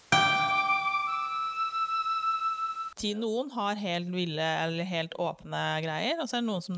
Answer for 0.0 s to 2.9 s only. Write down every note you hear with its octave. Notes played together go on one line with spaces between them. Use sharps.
G5 D6
E6